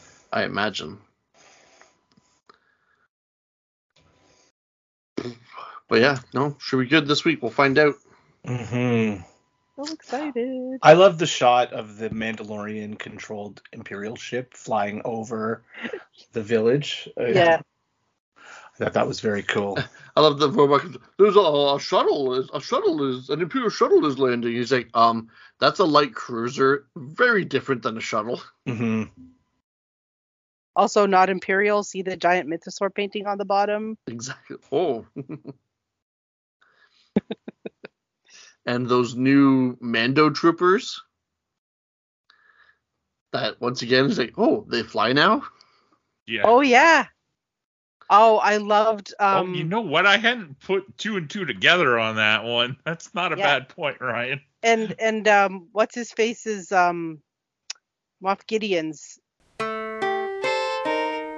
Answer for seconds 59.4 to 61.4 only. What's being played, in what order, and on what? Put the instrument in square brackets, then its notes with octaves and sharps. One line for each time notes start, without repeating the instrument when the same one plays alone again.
[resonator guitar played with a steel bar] A3
G4
[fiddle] A4 [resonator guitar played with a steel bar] C5
[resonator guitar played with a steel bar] D#4 [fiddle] A#4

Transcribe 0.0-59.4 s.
I imagine. But yeah, no, should be good this week. We'll find out. hmm So excited. I love the shot of the Mandalorian controlled Imperial ship flying over the village. Uh, Yeah. I thought that was very cool. I love the robot. There's a, a shuttle. Is a shuttle is an Imperial shuttle is landing. He's like, um, that's a light cruiser. Very different than a shuttle. hmm Also, not Imperial. See the giant mythosaur painting on the bottom? Exactly. Oh. and those new Mando troopers. That once again is like, oh, they fly now. Yeah. Oh, yeah. Oh, I loved. Oh, Um, you know what? I hadn't put two and two together on that one. That's not a Yeah. bad point, Ryan. and and um, what's his face's um, Moff Gideon's